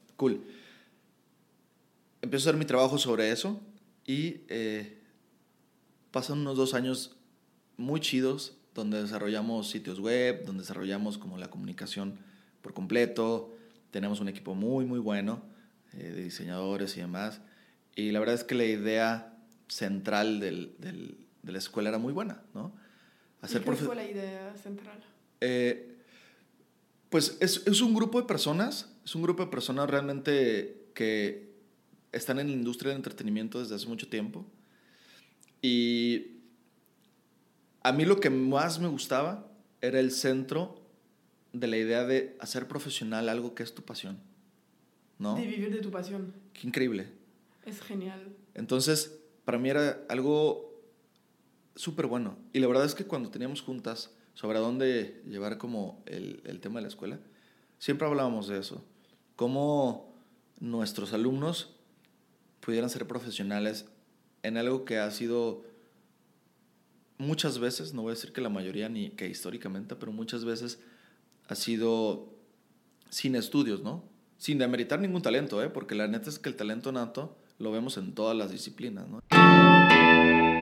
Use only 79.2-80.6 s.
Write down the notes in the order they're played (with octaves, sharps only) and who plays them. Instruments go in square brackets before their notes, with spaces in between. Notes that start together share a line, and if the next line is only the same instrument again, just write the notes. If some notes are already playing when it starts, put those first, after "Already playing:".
[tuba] F1 [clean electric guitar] D#3 F3 [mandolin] C#4 A4 [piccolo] A5
[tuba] E2 [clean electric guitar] B3 B4 B5 [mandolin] D4